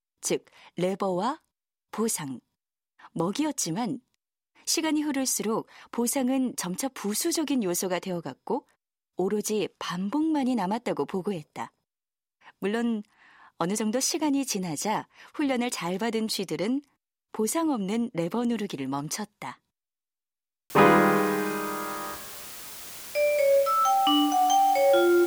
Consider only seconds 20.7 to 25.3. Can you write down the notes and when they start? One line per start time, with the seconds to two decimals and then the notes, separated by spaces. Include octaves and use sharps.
20.75 D#3 G3 G#3 F4 G#4 B4
23.15 D5
23.39 C#5
23.66 E6
23.85 G5
24.07 D4
24.32 F#5
24.50 G5
24.75 C#5
24.93 F4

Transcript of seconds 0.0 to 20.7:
즉 레버와 보상, 먹이였지만 시간이 흐를수록 보상은 점차 부수적인 요소가 되어갔고 오로지 반복만이 남았다고 보고했다. 물론 어느 정도 시간이 지나자 훈련을 잘 받은 쥐들은 보상 없는 레버 누르기를 멈췄다.